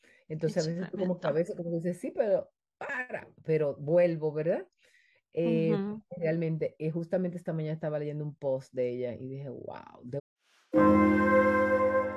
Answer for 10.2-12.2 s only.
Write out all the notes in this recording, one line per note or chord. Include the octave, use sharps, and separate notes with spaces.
F2 G#2 D#3 C5